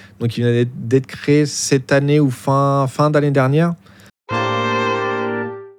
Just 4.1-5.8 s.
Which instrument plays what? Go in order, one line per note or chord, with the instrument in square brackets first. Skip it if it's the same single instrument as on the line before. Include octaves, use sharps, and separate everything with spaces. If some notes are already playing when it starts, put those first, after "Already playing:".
[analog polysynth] A2 A#3 A5 [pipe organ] D4 A#4 D5 [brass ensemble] G4 [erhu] C5